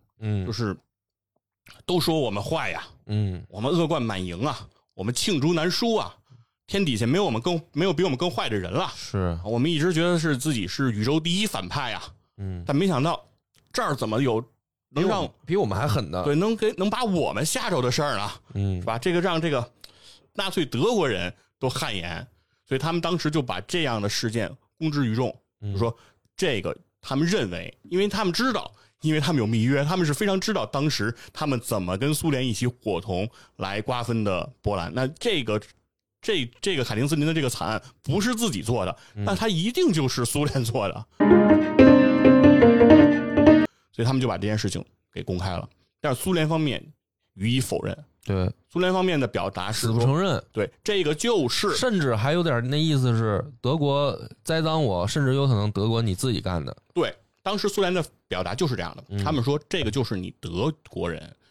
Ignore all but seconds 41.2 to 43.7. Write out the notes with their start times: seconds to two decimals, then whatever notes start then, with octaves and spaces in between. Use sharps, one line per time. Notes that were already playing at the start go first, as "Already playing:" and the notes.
Already playing: G3 G#3 D4 D#4
41.31 F4
41.50 D#4
41.79 C4
41.87 D4
42.25 C4
42.44 D4
42.62 A#3
42.80 A#3
42.90 D#4
42.99 D4
43.37 D4
43.47 D#4